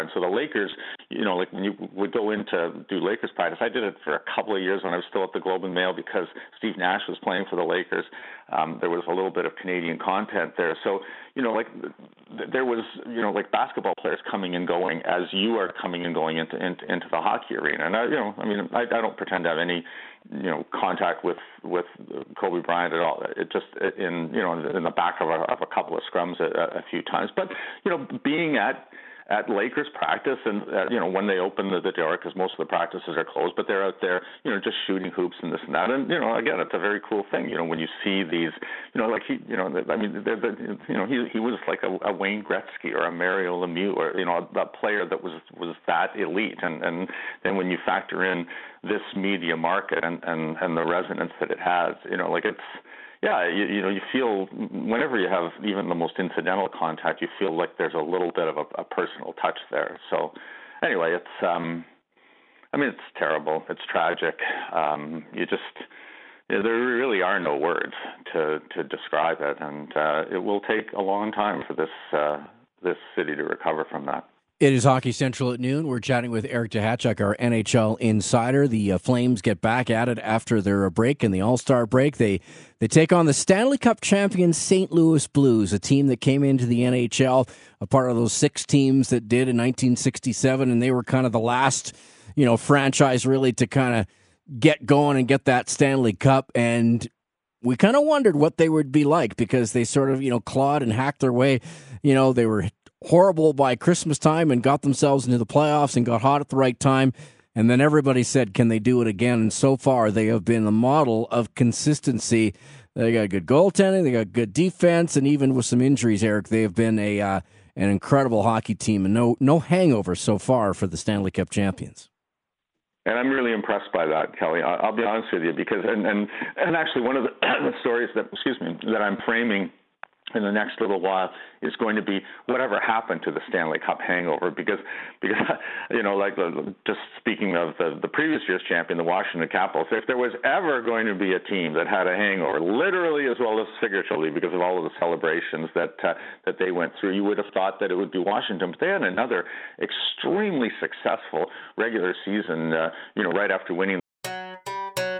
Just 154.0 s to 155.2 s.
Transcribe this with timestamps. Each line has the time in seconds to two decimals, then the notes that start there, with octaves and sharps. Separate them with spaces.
154.24 F#3
154.66 G3
154.97 F#3